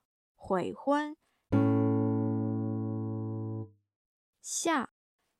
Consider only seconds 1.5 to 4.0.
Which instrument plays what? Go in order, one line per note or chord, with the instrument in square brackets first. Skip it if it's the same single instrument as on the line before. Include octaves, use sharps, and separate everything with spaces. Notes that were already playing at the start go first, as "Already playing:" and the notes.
[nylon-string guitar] A2 C#4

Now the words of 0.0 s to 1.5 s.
悔婚